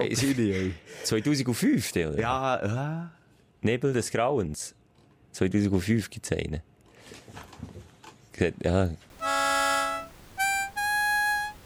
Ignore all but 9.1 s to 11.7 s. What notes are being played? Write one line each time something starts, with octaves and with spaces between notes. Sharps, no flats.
C#4 E5
G5
G#5